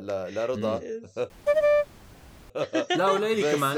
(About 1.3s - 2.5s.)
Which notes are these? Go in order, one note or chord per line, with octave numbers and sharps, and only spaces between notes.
D5
D#5
D5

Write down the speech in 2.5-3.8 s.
لا وليلي كمان.